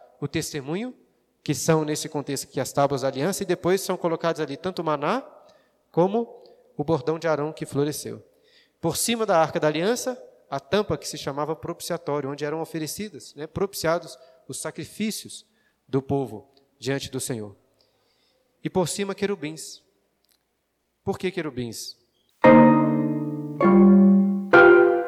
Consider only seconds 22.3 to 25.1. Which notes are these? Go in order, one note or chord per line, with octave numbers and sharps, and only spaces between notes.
D3 A#3 D#4 C5 D#5 A#5
G3 F4 C#5
F4 G4 B4 F5 G5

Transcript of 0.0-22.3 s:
o testemunho, que são nesse contexto aqui as tábuas da aliança, e depois são colocados ali tanto o maná como o bordão de Arão que floresceu. Por cima da arca da aliança, a tampa que se chamava propiciatório, onde eram oferecidas, né, propiciados os sacrifícios do povo diante do Senhor e por cima querubins. Por que querubins?